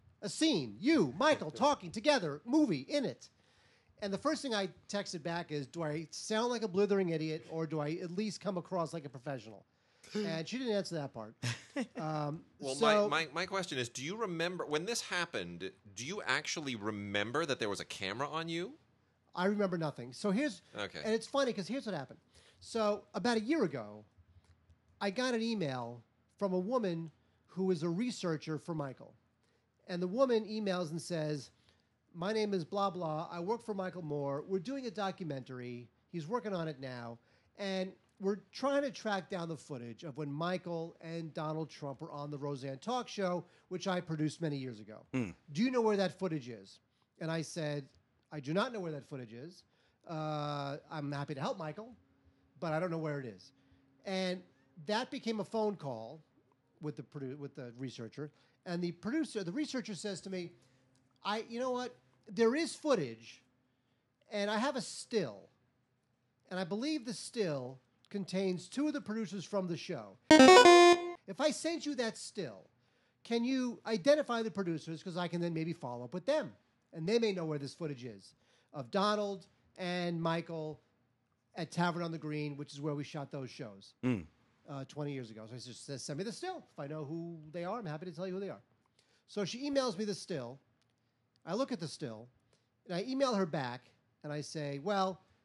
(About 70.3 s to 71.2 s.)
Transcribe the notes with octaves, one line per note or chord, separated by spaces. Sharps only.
D#4
C4
F#4
B4
F4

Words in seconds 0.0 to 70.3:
A scene. You, Michael, talking together, movie, in it. And the first thing I texted back is, do I sound like a blithering idiot or do I at least come across like a professional? And she didn't answer that part. Um, Well, so, my, my my question is, do you remember when this happened? Do you actually remember that there was a camera on you? I remember nothing. So here's, Okay. and it's funny because here's what happened. So about a year ago, I got an email from a woman who is a researcher for Michael. And the woman emails and says, My name is blah, blah. I work for Michael Moore. We're doing a documentary. He's working on it now. And we're trying to track down the footage of when Michael and Donald Trump were on the Roseanne Talk Show, which I produced many years ago. Do you know where that footage is? And I said, I do not know where that footage is. Uh, I'm happy to help Michael, but I don't know where it is. And that became a phone call with the produ- with the researcher, and the producer, the researcher says to me, "I, you know what? There is footage, and I have a still, and I believe the still contains two of the producers from the show.